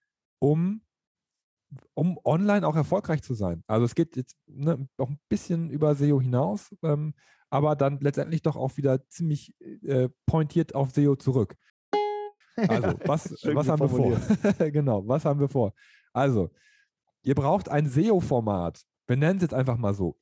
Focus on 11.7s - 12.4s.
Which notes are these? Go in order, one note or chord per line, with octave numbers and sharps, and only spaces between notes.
G#4